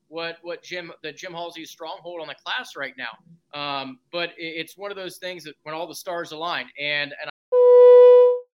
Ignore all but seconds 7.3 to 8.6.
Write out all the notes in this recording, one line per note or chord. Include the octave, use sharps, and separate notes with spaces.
B4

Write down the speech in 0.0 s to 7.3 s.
what what Jim the Jim Halsey's stronghold on the class right now. Um, but it's one of those things that when all the stars align, and and